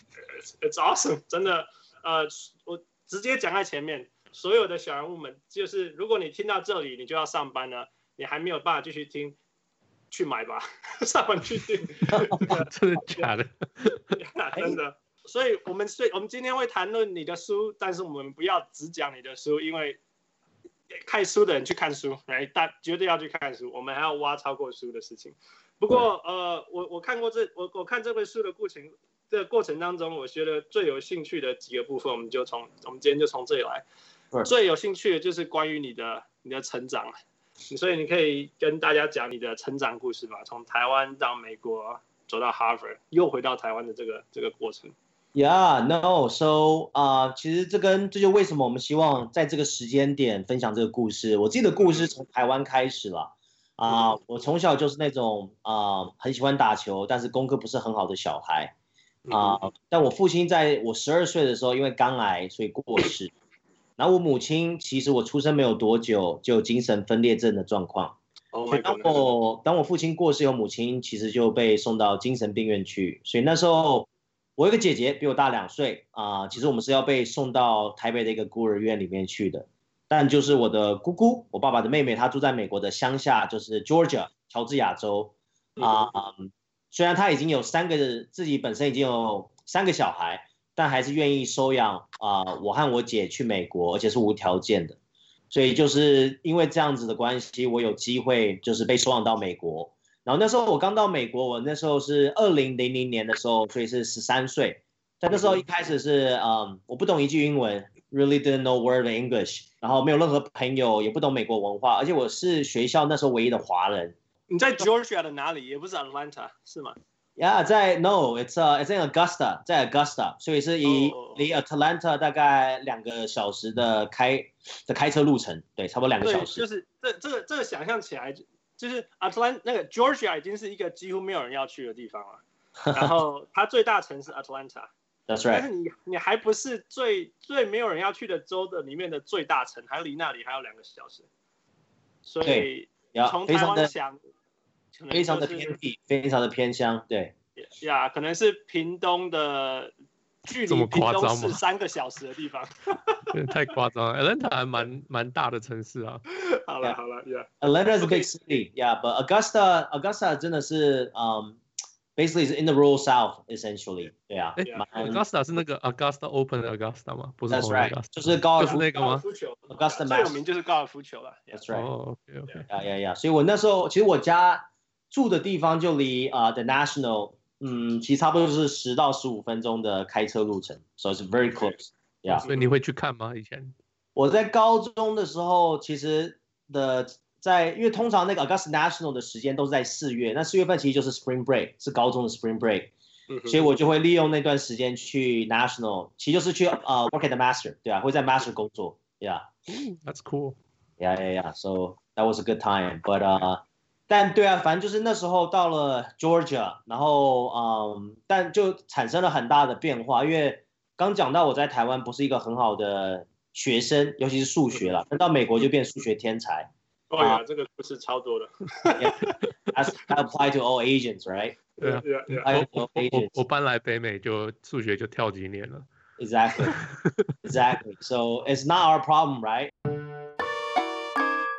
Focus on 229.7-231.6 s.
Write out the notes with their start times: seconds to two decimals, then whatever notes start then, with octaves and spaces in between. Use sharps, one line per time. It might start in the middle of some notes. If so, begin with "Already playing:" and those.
229.85 D3
230.39 A#4 B4 D5 C#6 A6
230.76 E4 F#4 F#5
231.16 C#4 D#4 A#4 C5 D6 G#6